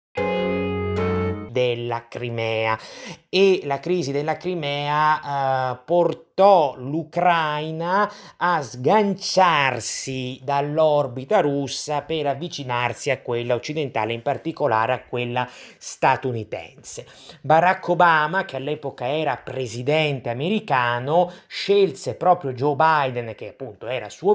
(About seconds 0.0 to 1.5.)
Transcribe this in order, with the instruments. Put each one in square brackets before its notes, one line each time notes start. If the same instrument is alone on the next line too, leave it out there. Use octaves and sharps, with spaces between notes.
[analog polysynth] F#2 [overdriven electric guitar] G#4 [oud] B4 C5
[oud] F#3 G#3 D#4 [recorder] A4